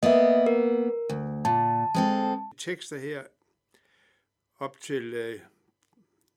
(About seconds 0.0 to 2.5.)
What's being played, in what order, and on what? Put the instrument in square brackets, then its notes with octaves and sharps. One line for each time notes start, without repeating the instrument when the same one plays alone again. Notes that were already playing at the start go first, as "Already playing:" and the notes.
[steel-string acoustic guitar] A#3 B3 [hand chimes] D#5 E5
[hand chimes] A#4
[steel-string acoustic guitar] D2
[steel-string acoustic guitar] A#2 [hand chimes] A5
[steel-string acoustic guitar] G#3 C4 A4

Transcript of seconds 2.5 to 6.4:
tekster her, op til øh,